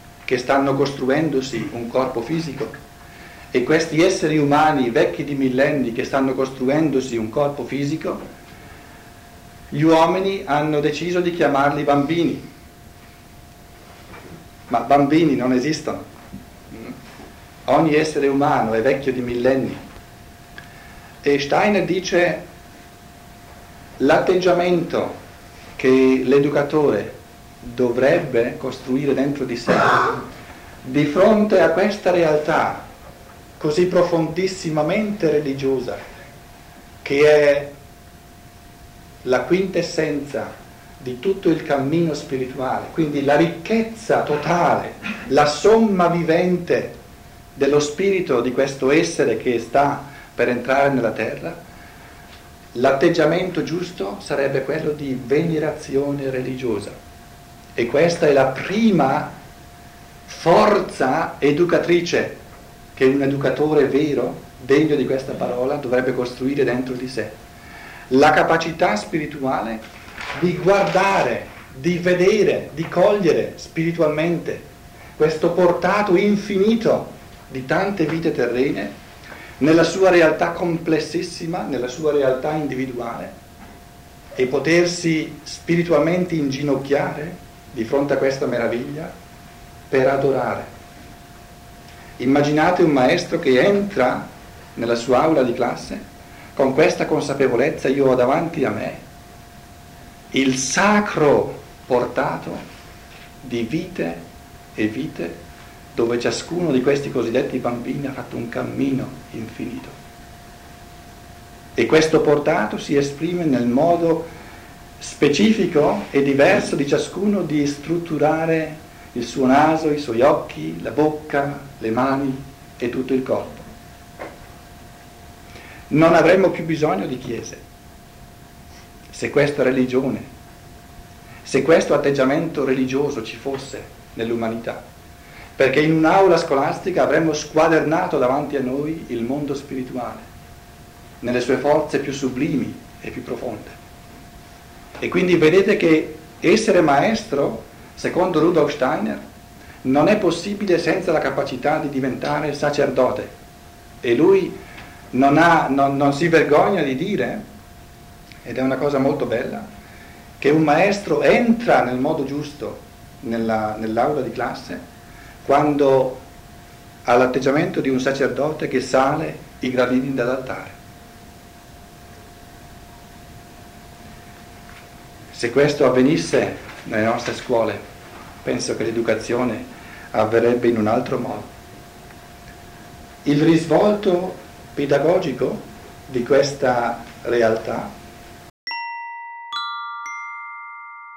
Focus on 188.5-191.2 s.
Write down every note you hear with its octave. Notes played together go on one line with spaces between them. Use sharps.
A#5 B6
D6 F6
C7